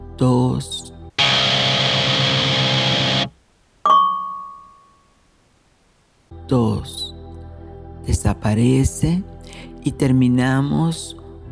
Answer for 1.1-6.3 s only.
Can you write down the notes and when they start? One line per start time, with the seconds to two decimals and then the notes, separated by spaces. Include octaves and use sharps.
1.19 C2 C#3
3.86 C#6 D6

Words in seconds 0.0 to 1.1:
2,